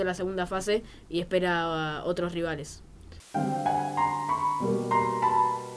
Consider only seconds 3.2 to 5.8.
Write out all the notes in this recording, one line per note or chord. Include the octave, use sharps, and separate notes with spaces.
D3 G3 C4 F5 G5
F#5 G#5
A#5 C6
B5 C#6
B2 G3 A#3
A#5 C6
A5 B5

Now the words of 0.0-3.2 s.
a la segunda fase y espera a otros rivales.